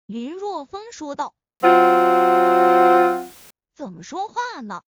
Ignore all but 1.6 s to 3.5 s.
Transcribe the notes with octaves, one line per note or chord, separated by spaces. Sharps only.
F#3 C4 F4 F#5